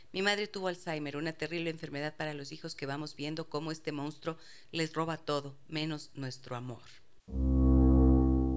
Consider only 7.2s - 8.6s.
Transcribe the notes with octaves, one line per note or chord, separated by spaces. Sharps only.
C2